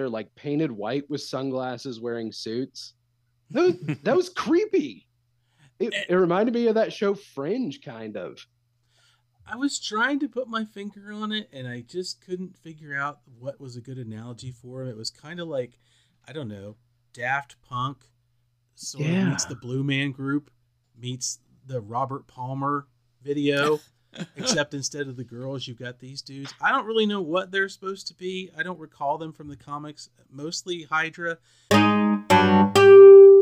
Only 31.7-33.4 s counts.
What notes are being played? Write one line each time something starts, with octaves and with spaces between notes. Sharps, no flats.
G#3 D#4
G2 F#3
G4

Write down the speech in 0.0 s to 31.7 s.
are like painted white with sunglasses wearing suits, that was, that was creepy. It, eh. it reminded me of that show Fringe, kind of. I was trying to put my finger on it, and I just couldn't figure out what was a good analogy for it. It was kind of like, I don't know, Daft Punk sort Yeah. of meets the Blue Man Group meets the Robert Palmer video, except instead of the girls, you've got these dudes. I don't really know what they're supposed to be. I don't recall them from the comics. Mostly Hydra.